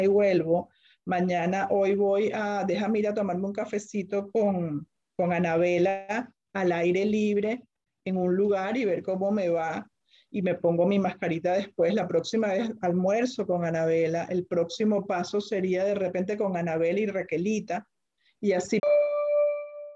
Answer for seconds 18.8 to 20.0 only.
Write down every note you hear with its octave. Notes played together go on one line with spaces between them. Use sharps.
D5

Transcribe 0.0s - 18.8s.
y vuelvo, mañana, hoy voy a, déjame ir a tomarme un cafecito con, con Anabela al aire libre en un lugar y ver cómo me va y me pongo mi mascarita después. La próxima vez almuerzo con Anabela. El próximo paso sería de repente con Anabela y Raquelita. Y así